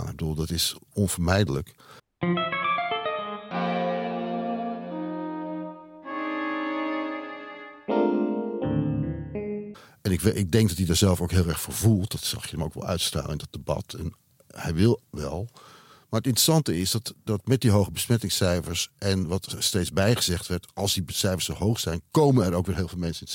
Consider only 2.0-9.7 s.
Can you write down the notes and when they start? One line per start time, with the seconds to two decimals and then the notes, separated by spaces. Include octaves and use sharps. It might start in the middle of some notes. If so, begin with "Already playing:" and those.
2.23 F3
2.37 E5
2.52 C#5
2.64 D6
2.78 F5
2.91 A4
3.06 D#5
3.19 G#3
3.51 F2 A#3 G4
4.90 D#4
6.07 C4 D4 D#4 G#4 C#5
7.88 G#3 A3 C4 D4 F4 A#4
8.62 D#2 A2 D3 C4
9.03 E3
9.35 G#3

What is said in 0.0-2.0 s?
Ik bedoel, dat is onvermijdelijk.